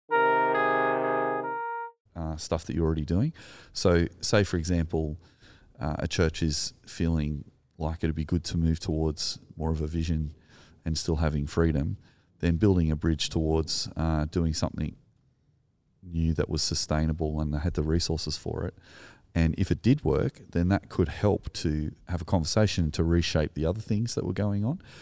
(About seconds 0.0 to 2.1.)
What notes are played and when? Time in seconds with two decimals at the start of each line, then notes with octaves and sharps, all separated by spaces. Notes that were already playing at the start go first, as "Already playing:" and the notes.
0.11 C3 D#3 A#4
0.55 G#4
1.00 G#4
1.44 A#4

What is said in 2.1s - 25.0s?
uh, stuff that you're already doing. So, say for example, uh, a church is feeling like it'd be good to move towards more of a vision and still having freedom, then building a bridge towards uh, doing something new that was sustainable and they had the resources for it. And if it did work, then that could help to have a conversation to reshape the other things that were going on.